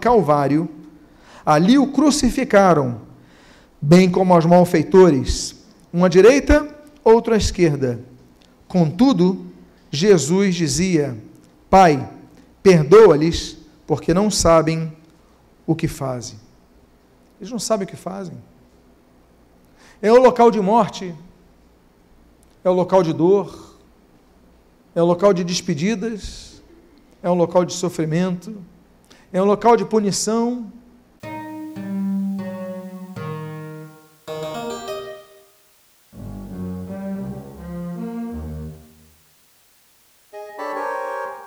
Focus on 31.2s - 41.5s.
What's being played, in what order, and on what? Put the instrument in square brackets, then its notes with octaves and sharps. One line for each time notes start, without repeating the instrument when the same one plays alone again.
[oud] D#4
G3
F#3
D#3
[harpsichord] D#3
D#3
A#3
G4
D#5
[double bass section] G1
F#2
G3
C#2
F3
A#3
D#2
[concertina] G#4 D#5
D4 G4 A4 C#5 A5 B5
G4 A#4 C5 C#5 G#5